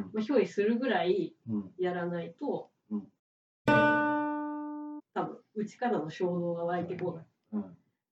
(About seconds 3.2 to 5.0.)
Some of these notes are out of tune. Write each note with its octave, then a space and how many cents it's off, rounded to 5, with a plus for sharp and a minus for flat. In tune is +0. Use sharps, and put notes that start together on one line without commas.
D4 +25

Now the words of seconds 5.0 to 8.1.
多分内からの衝動が湧いてこない。